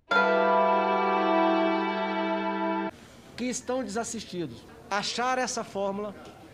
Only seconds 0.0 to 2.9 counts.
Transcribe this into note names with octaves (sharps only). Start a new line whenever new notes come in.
G3 E4 F#4 G4 A4 B4 F5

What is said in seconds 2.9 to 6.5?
que estão desassistidos. Achar essa fórmula